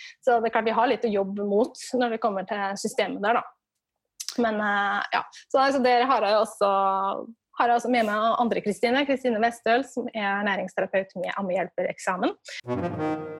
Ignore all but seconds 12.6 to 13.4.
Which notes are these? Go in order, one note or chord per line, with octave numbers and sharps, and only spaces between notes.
B2
G2
F3
G#2
D#3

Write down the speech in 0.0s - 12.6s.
Så det er klart vi har litt å jobbe mot når det kommer til systemet der, da. Men uh, ja. Så altså, der har jeg også har jeg også med meg andre Kristine, Kristine Westøl, som er næringsterapeut med ammehjelpereksamen.